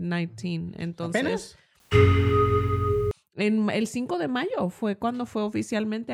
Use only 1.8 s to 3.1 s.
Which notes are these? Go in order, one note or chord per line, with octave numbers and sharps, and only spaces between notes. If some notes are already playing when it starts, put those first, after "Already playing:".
G#1 F#2 A#2 G#4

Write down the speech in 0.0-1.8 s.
COVID-19. Entonces, ¿Apenas?